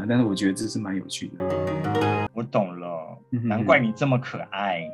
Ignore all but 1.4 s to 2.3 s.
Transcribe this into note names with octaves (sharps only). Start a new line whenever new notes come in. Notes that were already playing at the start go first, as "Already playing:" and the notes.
Already playing: F#2 G#4
D#3
D#3
G#2
A#4
G#2 G#4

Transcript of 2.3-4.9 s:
我懂了，难怪你这么可爱。